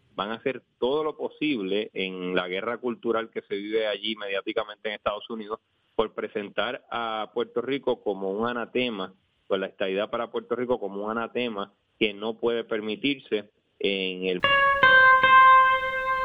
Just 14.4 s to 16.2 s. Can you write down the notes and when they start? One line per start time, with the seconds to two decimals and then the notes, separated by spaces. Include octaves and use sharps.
14.44 C#5
14.83 C5
15.23 C5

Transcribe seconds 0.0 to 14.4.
van a hacer todo lo posible en la guerra cultural que se vive allí mediáticamente en Estados Unidos por presentar a Puerto Rico como un anatema, pues la estadidad para Puerto Rico como un anatema que no puede permitirse en el